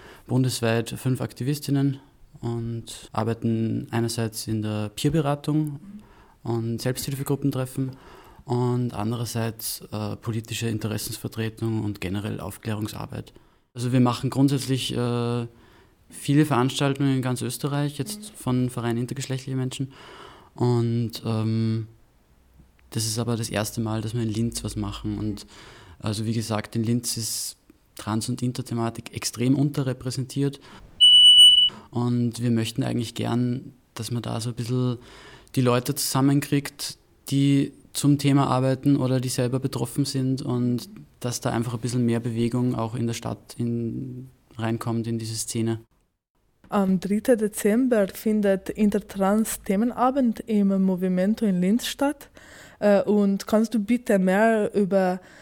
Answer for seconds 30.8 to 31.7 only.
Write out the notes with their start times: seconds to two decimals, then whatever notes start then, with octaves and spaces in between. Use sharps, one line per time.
31.01 F#7